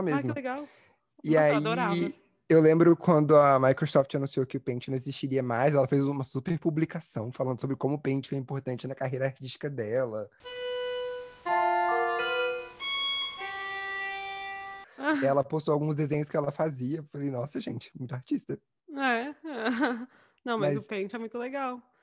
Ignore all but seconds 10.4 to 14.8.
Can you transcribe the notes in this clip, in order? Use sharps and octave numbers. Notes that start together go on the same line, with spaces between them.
B4
F4 E5 A5 C6
A#4 F#5 D6
B4 F6 D#7
C#6
G4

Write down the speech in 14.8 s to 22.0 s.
Ah, Ela postou alguns desenhos que ela fazia. Eu Falei, nossa, gente, muito artista. É. Não, mas, o Mas- Paint é muito legal.